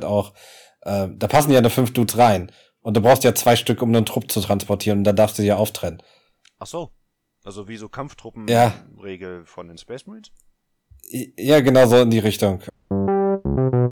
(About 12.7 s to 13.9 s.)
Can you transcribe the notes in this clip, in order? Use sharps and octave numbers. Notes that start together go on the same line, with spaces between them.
G2
G3
C#2
C3
B2